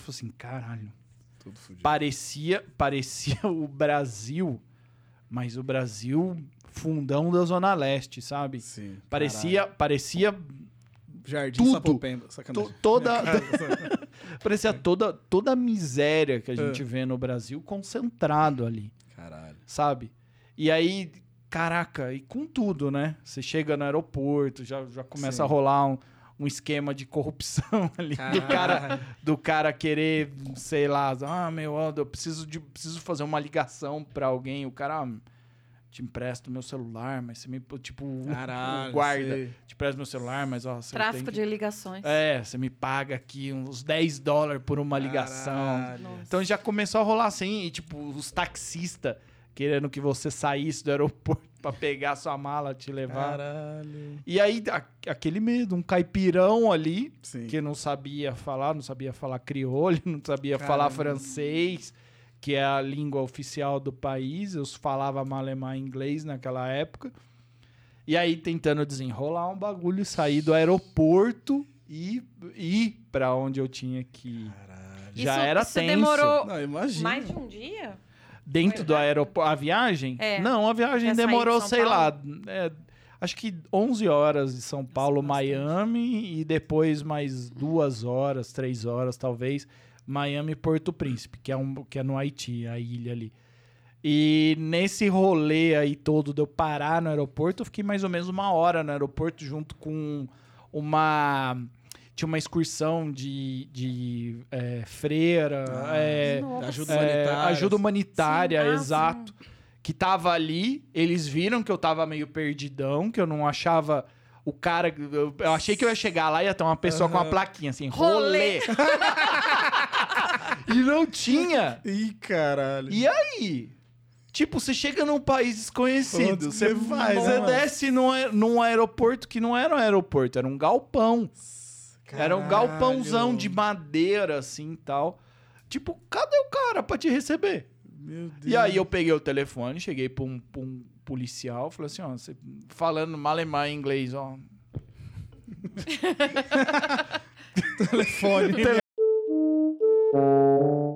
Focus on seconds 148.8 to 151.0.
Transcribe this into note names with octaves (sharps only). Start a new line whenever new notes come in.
A4
D#4
A4
C#3
D3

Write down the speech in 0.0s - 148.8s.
falei assim: caralho. Parecia, parecia o Brasil, mas o Brasil fundão da Zona Leste, sabe? Sim. Parecia, parecia caralho. Jardim tudo. Sapopemba. Sacanagem. to- toda, parecia toda, toda a miséria que a gente É. vê no Brasil concentrado ali, Caralho. sabe? E aí, caraca, e com tudo, né? Você chega no aeroporto, já, já começa Sim. a rolar um, um esquema de corrupção ali do cara, do cara querer, sei lá, ah, meu, eu preciso, de, preciso fazer uma ligação pra alguém. O cara, ah, te empresto meu celular, mas você me. Tipo, o- Caralho. o guarda, sei. te empresto meu celular, mas ó, você Tráfico tem que... de ligações. É, você me paga aqui uns 10 dólares por uma ligação. Nossa. Então já começou a rolar assim, e tipo, os taxistas querendo que você saísse do aeroporto pra pegar sua mala, te levar. Caralho. E aí, a- aquele medo, um caipirão ali, Sim. que não sabia falar, não sabia falar crioulo, não sabia Caramba. falar francês, que é a língua oficial do país. Eu falava malemar inglês naquela época. E aí tentando desenrolar um bagulho e sair do aeroporto e ir pra onde eu tinha que ir. Caralho. Já Isso- era isso tenso. demorou Não, mais de um dia? Dentro do rápido? aeroporto. A viagem? É. Não, a viagem sair demorou, de sei lá, Paulo? é, acho que 11 horas de São Paulo. Miami, e depois mais duas horas, três horas, talvez, Miami Porto Príncipe, que é, um, que é no Haiti, a ilha ali. E nesse rolê aí todo de eu parar no aeroporto, eu fiquei mais ou menos uma hora no aeroporto junto com uma... Tinha uma excursão de, de é, freira, Ah, é. Ajuda é, humanitária. ajuda humanitária, Sim, ah, exato. Que tava ali, eles viram que eu tava meio perdidão, que eu não achava o cara. Eu, eu achei que eu ia chegar lá e ia ter uma pessoa com uma plaquinha assim, rolê. Rolê. e não tinha. Ih, caralho. E aí? Tipo, você chega num país desconhecido, você, você vai, você né, desce num, num aeroporto que não era um aeroporto, era um galpão. Era um Caralho. galpãozão de madeira, assim e tal. Tipo, cadê o cara pra te receber? Meu Deus. E aí eu peguei o telefone, cheguei pra um, pra um policial, falei assim, ó, você falando malemar em inglês, ó. telefone,